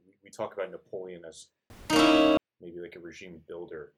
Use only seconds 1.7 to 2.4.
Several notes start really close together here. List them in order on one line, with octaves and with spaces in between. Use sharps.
D#4 A#3 C#4 E4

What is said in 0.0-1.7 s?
we talk about Napoleon as